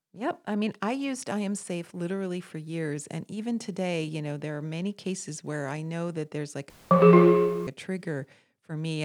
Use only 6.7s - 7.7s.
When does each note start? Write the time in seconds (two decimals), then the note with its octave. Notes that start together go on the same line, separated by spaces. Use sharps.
6.91 F3
7.02 G#4
7.13 F4